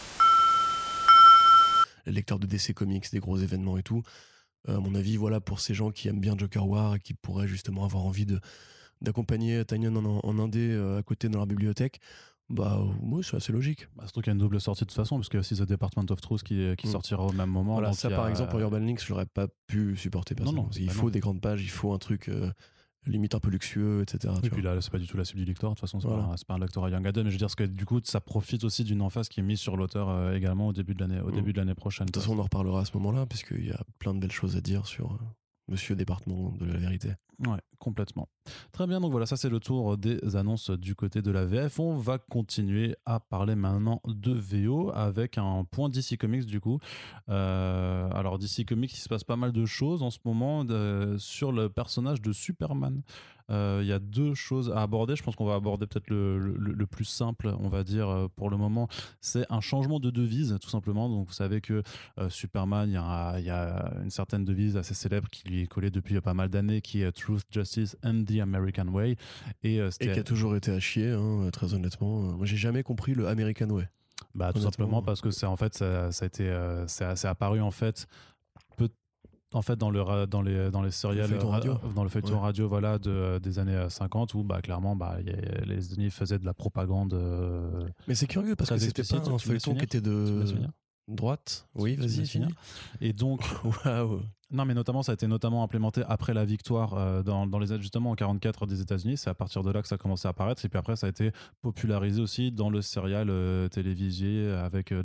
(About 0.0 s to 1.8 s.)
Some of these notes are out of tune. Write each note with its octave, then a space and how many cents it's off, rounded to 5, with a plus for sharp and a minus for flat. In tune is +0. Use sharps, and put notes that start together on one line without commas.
E6 +30
E6 +35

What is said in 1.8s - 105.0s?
le lecteur de DC Comics, des gros événements et tout. Euh, à mon avis, voilà, pour ces gens qui aiment bien Joker War et qui pourraient justement avoir envie de d'accompagner Tanyan en, en, indé euh, à côté dans leur bibliothèque, bah oui, c'est assez logique. Bah, surtout qu'il y a une double sortie de toute façon, parce qu'il y a aussi The Department of Truth qui, qui mm. sortira au même moment. Voilà, ça par exemple, pour Urban Links, j'aurais pas pu supporter. Non, non, il bah faut des grandes pages, il faut un truc. Euh, limite un peu luxueux, etc. Et puis là, c'est pas du tout la cible du lecteur. De toute façon, c'est pas, pas, un lecteur à Young Adult, mais je veux dire que du coup, ça profite aussi d'une emphase qui est mise sur l'auteur euh, également au début de l'année, au mm. début de l'année prochaine. De toute façon, on en reparlera à ce moment-là, puisqu'il y a plein de belles choses à dire sur euh, Monsieur Département de la vérité. Ouais, complètement. Très bien, donc voilà, ça c'est le tour des annonces du côté de la VF. On va continuer à parler maintenant de VO avec un point DC Comics du coup. Euh, alors DC Comics, il se passe pas mal de choses en ce moment sur le personnage de Superman. Euh, il y a deux choses à aborder. Je pense qu'on va aborder peut-être le, plus simple, on va dire euh, pour le moment. C'est un changement de devise, tout simplement. Donc vous savez que Superman, il y, y a une certaine devise assez célèbre qui lui est collée depuis pas mal d'années, qui est Truth, Justice and the American Way. Et, euh, qui a toujours été à chier, hein, très honnêtement. Moi, j'ai jamais compris le American Way. Bah, tout simplement parce que c'est en fait ça, a été euh, c'est apparu en fait en fait dans le dans les dans les séries radio. dans le feuilleton radio voilà de, des années 50 où bah clairement bah les États-Unis faisaient de la propagande mais c'est curieux parce que c'était pas un feuilleton qui était de droite oui vas-y et donc waouh non, mais notamment, ça a été notamment implémenté après la victoire euh, dans, dans, les ajustements en 44 des États-Unis. C'est à partir de là que ça a commencé à apparaître. Et puis après, ça a été popularisé aussi dans le serial euh, télévisé avec euh,